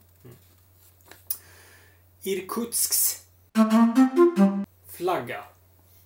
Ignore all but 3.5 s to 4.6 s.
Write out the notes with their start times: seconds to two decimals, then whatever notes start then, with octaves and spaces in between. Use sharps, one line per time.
3.56 A3
3.70 A3
3.76 A#3
3.96 C4
4.17 F4
4.37 G3